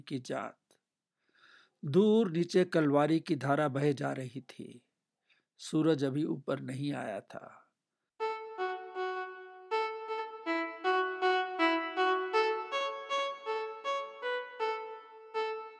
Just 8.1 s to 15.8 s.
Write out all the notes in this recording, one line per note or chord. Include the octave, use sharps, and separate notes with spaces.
A4
F#4
F#4
A4
A4
E4
F#4
F#4
E4
F#4
A4
C#5
C#5
A4
C#5
B4
A4
A4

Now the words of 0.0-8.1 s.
की जात। दूर नीचे कलवारी की धारा बहे जा रही थी। सूरज अभी ऊपर नहीं आया था।